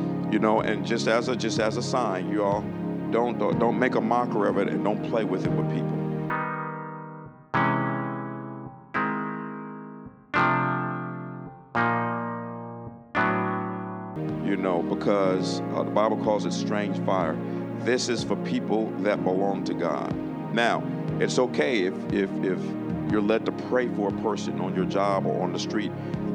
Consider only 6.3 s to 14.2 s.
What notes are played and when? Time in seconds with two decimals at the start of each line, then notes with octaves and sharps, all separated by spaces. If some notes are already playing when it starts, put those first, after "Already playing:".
Already playing: D#3 G3 B3 D#4
7.54 C3 E3 G#3 C#4
8.94 D#3 G#3 C4 E4
10.34 C3 F3 A3 D4
11.75 A#2 F3 A#3 D#4
13.15 A2 F#3 B3 D4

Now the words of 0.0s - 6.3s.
You know, and just as a just as a sign, you all don't, don't make a mockery of it and don't play with it with people